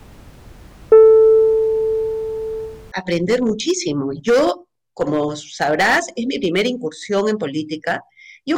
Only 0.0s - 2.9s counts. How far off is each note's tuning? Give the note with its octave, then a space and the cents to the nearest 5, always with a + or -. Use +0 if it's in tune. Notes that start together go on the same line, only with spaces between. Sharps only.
A4 +5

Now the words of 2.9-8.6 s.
aprender muchísimo. Yo, como sabrás, es mi primera incursión en política. Yo